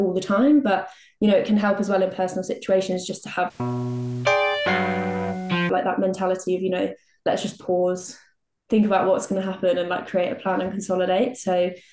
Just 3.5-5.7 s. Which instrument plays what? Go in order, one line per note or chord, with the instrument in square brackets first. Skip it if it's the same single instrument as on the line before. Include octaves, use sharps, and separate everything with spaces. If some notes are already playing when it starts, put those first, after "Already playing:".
[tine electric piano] B2
[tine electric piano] G#4 G5 C6 [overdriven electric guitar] D5
[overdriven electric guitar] G2 [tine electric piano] F#3 F#5 C7
[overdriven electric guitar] F3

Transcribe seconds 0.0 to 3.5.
all the time but you know it can help as well in personal situations just to have